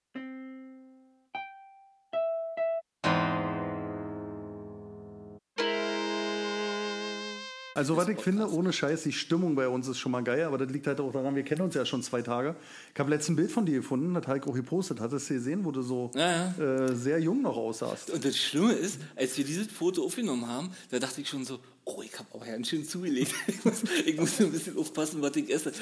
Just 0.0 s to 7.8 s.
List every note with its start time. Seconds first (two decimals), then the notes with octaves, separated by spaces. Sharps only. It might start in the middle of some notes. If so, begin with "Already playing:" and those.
0.16 C4
1.35 G5
2.13 E5
2.57 E5
3.04 E2 G#2 G#3 C4 D#4 B4
5.58 G#3 E4 A#4 C5